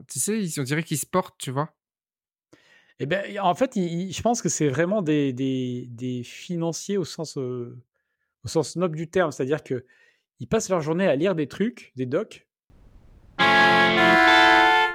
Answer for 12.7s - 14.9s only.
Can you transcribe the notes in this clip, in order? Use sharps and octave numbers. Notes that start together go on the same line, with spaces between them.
F3 A3 C#4 G#5
E4 F4 F#5
A4